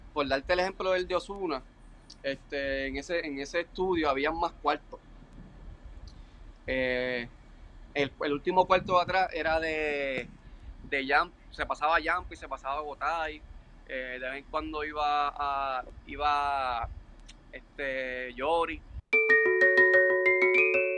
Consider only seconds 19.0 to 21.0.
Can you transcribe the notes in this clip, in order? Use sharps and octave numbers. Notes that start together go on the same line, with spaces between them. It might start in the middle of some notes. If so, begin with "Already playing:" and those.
A4 D7
A4 A#6
F#4
C#5 A#6
F#4 A#6
C#5 A#6
F#4
F#4 C7
F#4 C#7
D7
A4 D#7
C#5 E7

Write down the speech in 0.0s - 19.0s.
por darte el ejemplo del de Osuna, este, en ese, en ese estudio había más cuartos. Eh, el, el último cuarto de atrás era de, de Jump, se pasaba Jump y se pasaba Gotay. Eh, de vez en cuando iba a, iba este Yori,